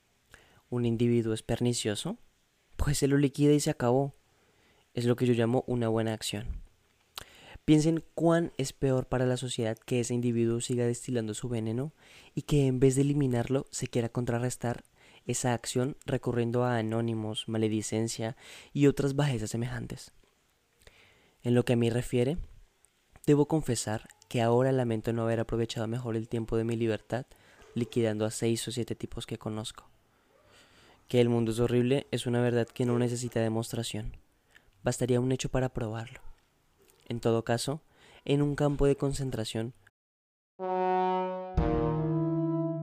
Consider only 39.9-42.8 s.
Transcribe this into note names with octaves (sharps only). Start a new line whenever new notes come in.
F#3
A#2 D#3
E4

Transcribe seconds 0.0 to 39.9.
¿Un individuo es pernicioso? Pues se lo liquida y se acabó. Es lo que yo llamo una buena acción. Piensen cuán es peor para la sociedad que ese individuo siga destilando su veneno y que en vez de eliminarlo se quiera contrarrestar esa acción recurriendo a anónimos, maledicencia y otras bajezas semejantes. En lo que a mí refiere, debo confesar que ahora lamento no haber aprovechado mejor el tiempo de mi libertad liquidando a seis o siete tipos que conozco. Que el mundo es horrible es una verdad que no necesita demostración. Bastaría un hecho para probarlo. En todo caso, en un campo de concentración,